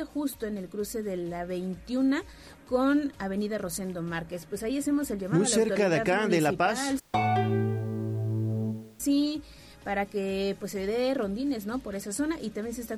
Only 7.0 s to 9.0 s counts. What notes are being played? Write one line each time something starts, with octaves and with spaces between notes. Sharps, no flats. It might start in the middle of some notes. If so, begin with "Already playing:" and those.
A2 F#5 A5 D6
G4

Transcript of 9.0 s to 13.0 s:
Sí, para que pues se dé rondines, ¿no? Por esa zona y también se está